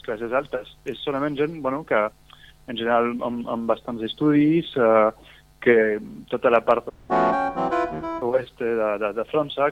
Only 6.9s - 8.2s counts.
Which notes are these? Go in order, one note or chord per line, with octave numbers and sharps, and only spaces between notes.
F3 A3 B3 C#4 F#4
C#4 G5
E3 F#3 C4
E4 F4 B4
D#2
E4